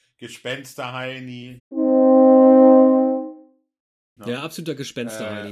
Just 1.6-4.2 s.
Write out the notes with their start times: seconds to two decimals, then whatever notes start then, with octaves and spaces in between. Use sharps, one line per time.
1.72 C4 D#4